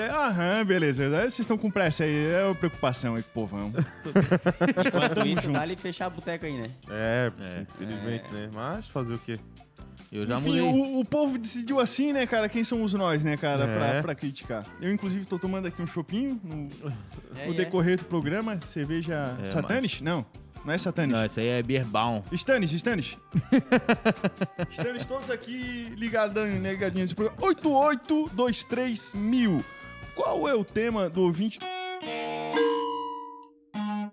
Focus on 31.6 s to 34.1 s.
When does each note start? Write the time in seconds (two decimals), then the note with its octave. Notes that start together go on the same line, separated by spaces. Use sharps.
31.62 F#4
32.02 A#3 D#4
32.54 D4 D#4 A#4 A#5 B5
33.75 G#3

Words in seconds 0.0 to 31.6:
Aham, beleza. Aí Vocês estão com pressa aí, é uma preocupação aí com o povão. Enquanto isso, dá ali fechar a boteca aí, né? É, É. infelizmente, né? Mas fazer o quê? Eu já Enfim, mudei. o, o povo decidiu assim, né, cara? Quem somos nós, né, cara, É. pra, pra criticar? Eu, inclusive, tô tomando aqui um chopinho no, É, no é. decorrer do programa. Cerveja É, Satanis? Não, não é Satanis. Não, esse aí é Beer Baum. Stannis, Stannis. Stannis, todos aqui ligadão, ligadinhos nesse programa. 8823 mil. Qual é o tema do ouvinte